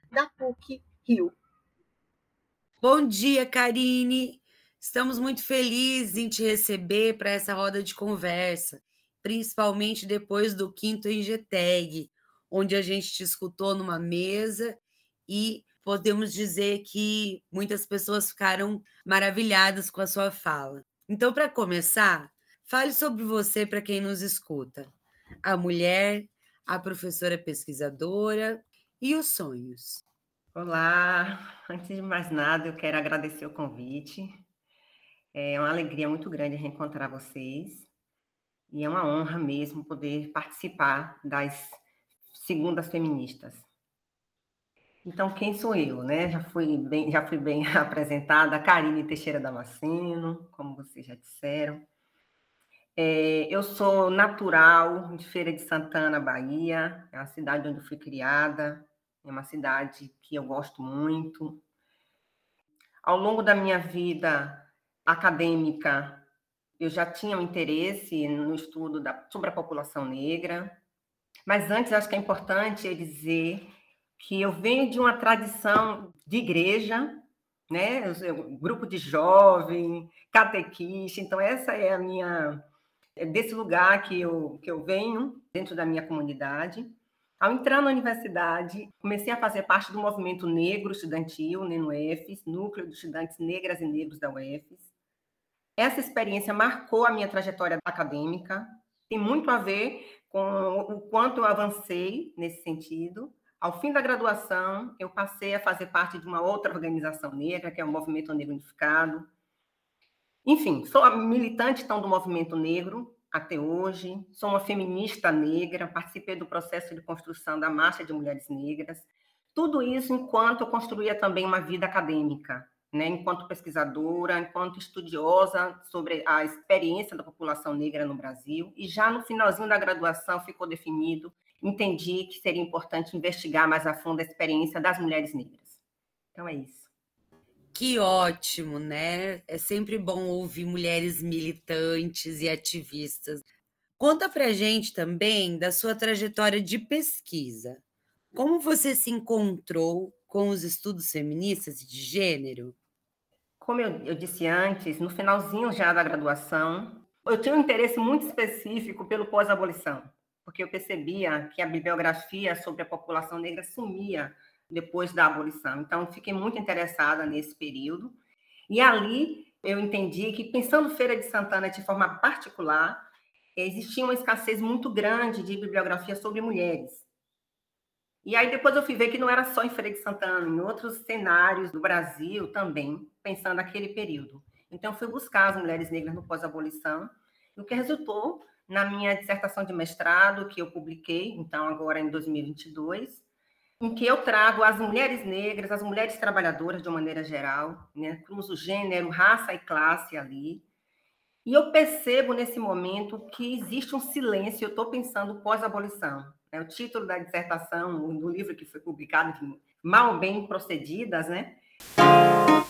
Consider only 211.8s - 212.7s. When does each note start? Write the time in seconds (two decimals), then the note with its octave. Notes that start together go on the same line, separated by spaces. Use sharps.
211.98 D3 F3 G#3 F4
212.48 D#4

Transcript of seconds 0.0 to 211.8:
da PUC Rio. Bom dia, Karine. Estamos muito felizes em te receber para essa roda de conversa, principalmente depois do quinto Engeteg, onde a gente te escutou numa mesa e podemos dizer que muitas pessoas ficaram maravilhadas com a sua fala. Então, para começar, fale sobre você para quem nos escuta. A mulher, a professora pesquisadora e os sonhos. Olá, antes de mais nada, eu quero agradecer o convite. É uma alegria muito grande reencontrar vocês e é uma honra mesmo poder participar das segundas feministas. Então, quem sou eu, né? Já fui bem, já fui bem apresentada, Karine Teixeira Damasceno, como vocês já disseram. É, eu sou natural de Feira de Santana, Bahia, é a cidade onde eu fui criada, é uma cidade que eu gosto muito. Ao longo da minha vida acadêmica, eu já tinha um interesse no estudo da, sobre a população negra, mas antes acho que é importante dizer que eu venho de uma tradição de igreja, né? Eu, grupo de jovem, catequista, então essa é a minha é desse lugar que eu que eu venho dentro da minha comunidade. Ao entrar na universidade, comecei a fazer parte do movimento negro estudantil, né, no UFES, Núcleo de Estudantes Negras e Negros da UFES. Essa experiência marcou a minha trajetória acadêmica, tem muito a ver com o quanto eu avancei nesse sentido, ao fim da graduação, eu passei a fazer parte de uma outra organização negra, que é o Movimento Negro Unificado. Enfim, sou militante então do movimento negro até hoje, sou uma feminista negra, participei do processo de construção da Marcha de Mulheres Negras, Tudo isso enquanto eu construía também uma vida acadêmica, né, enquanto pesquisadora, enquanto estudiosa sobre a experiência da população negra no Brasil, e já no finalzinho da graduação ficou definido, entendi que seria importante investigar mais a fundo a experiência das mulheres negras. Então é isso. Que ótimo, né? É sempre bom ouvir mulheres militantes e ativistas. Conta pra gente também da sua trajetória de pesquisa. Como você se encontrou com os estudos feministas e de gênero? Como eu, eu disse antes, no finalzinho já da graduação, eu tinha um interesse muito específico pelo pós-abolição, porque eu percebia que a bibliografia sobre a população negra sumia depois da abolição. Então, fiquei muito interessada nesse período. E ali eu entendi que, pensando Feira de Santana de forma particular, existia uma escassez muito grande de bibliografia sobre mulheres. E aí depois eu fui ver que não era só em Feira de Santana, em outros cenários do Brasil também, pensando naquele período. Então, fui buscar as mulheres negras no pós-abolição, o que resultou na minha dissertação de mestrado, que eu publiquei, então, agora em 2022, em que eu trago as mulheres negras, as mulheres trabalhadoras de uma maneira geral, né? cruzo gênero, raça e classe ali. E eu percebo nesse momento que existe um silêncio, eu estou pensando pós-abolição. Né? O título da dissertação, do livro que foi publicado, enfim, Mal Bem Procedidas, né?